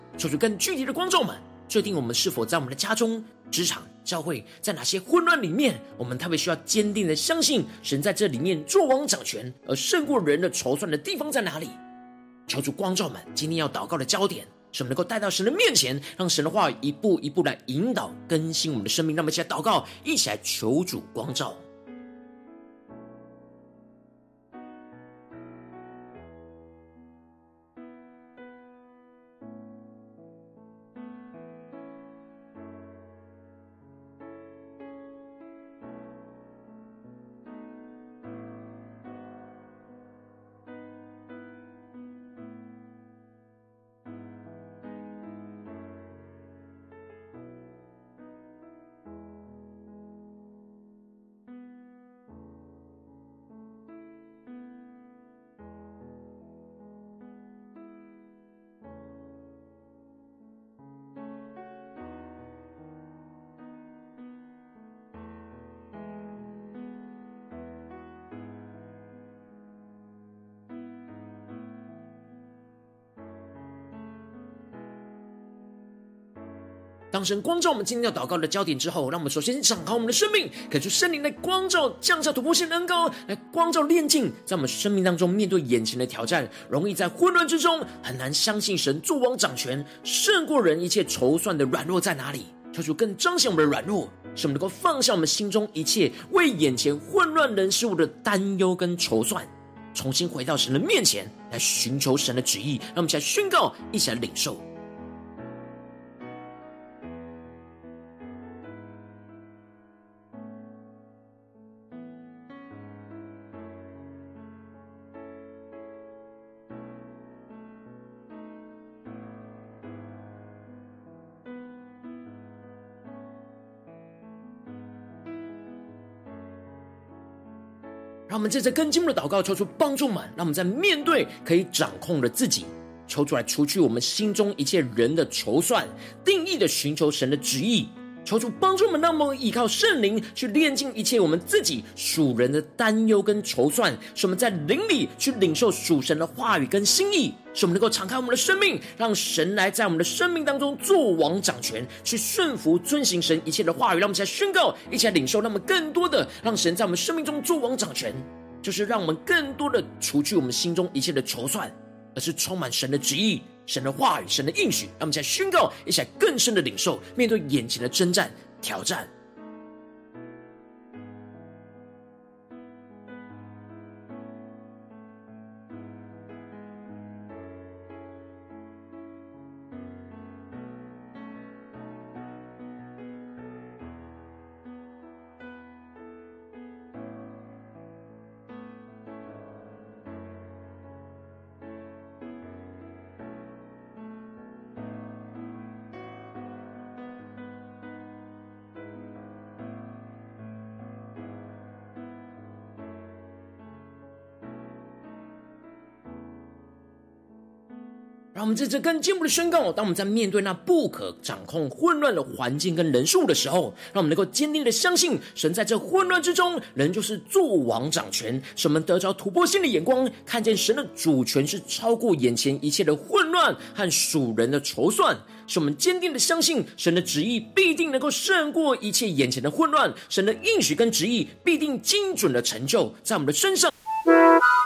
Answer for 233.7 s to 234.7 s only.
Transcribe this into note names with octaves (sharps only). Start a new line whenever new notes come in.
A5
E4 F#4 A#4 B4
B5 D#6 F6 F#6